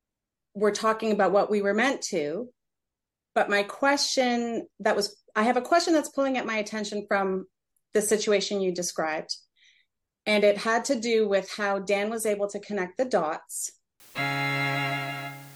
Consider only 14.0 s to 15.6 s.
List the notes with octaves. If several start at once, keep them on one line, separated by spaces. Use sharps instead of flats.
C#3 D#4 F5 G#5 E6 F6